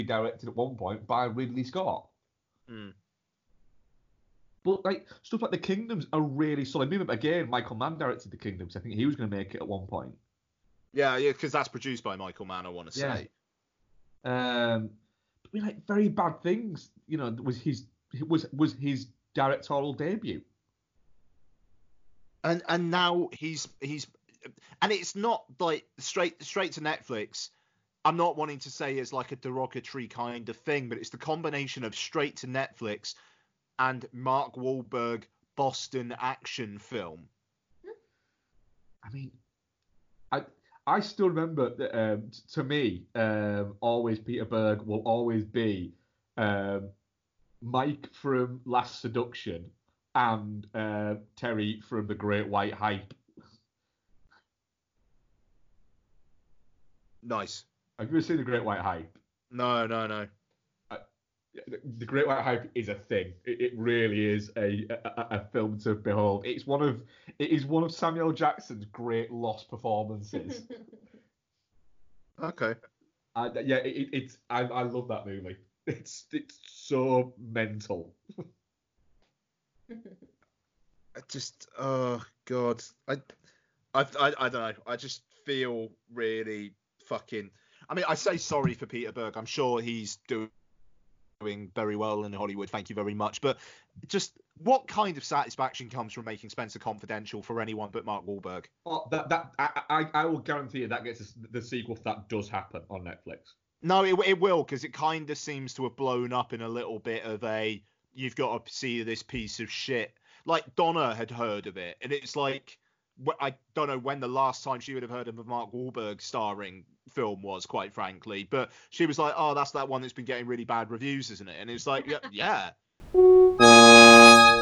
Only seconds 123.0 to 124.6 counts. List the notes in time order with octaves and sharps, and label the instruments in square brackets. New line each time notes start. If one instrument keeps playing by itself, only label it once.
[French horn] F#4
[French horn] A#2 [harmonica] G#5 D#6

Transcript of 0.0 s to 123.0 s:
directed at one point by Ridley Scott. Mm. But like stuff like the Kingdoms are really solid. Remember again, Michael Mann directed the Kingdoms. I think he was going to make it at one point. Yeah, yeah, because that's produced by Michael Mann. I want to Yeah. say. Um, but we like very bad things. You know, was his was was his directorial debut. and and now he's he's and it's not like straight straight to Netflix. I'm not wanting to say it's like a derogatory kind of thing, but it's the combination of straight to Netflix and Mark Wahlberg Boston action film. I mean, I I still remember that um, to me, um, always Peter Berg will always be um, Mike from Last Seduction and uh, Terry from The Great White Hype. Nice. Have you ever seen The Great White Hype? No, no, no. The Great White Hype is a thing. It, it really is a, a a film to behold. It's one of it is one of Samuel Jackson's great lost performances. Okay. Uh, yeah, it- it's I, I love that movie. It's it's so mental. I just oh god, I, I, I, I don't know. I just feel really fucking. I mean, I say sorry for Peter Berg. I'm sure he's doing doing very well in Hollywood. Thank you very much. But just what kind of satisfaction comes from making Spencer Confidential for anyone but Mark Wahlberg? Oh, that that I, I I will guarantee you that gets the sequel if that does happen on Netflix. No, it, it will because it kind of seems to have blown up in a little bit of a you've got to see this piece of shit. Like Donna had heard of it, and it's like I don't know when the last time she would have heard of a Mark Wahlberg starring film was, quite frankly. But she was like, "Oh, that's that one that's been getting really bad reviews, isn't it?" And it's like, yeah, yeah.